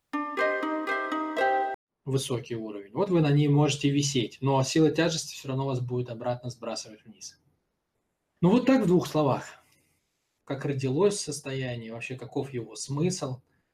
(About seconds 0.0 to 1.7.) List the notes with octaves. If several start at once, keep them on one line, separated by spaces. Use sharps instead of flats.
D4
G4 C5 D#5
D#4
G4 C5 E5
D#4
G4 C5 E5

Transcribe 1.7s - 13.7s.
высокий уровень. Вот вы на ней можете висеть, но сила тяжести все равно вас будет обратно сбрасывать вниз. Ну вот так в двух словах. Как родилось состояние, вообще каков его смысл.